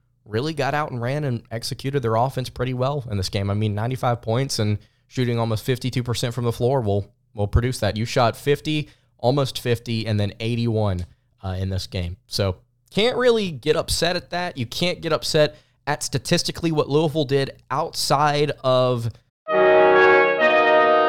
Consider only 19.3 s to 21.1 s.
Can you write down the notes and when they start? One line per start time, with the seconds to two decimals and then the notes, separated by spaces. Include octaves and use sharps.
19.48 D#3 F#3 C#4 D#5
19.94 C#5
20.38 B2 A#3 D#4 D#5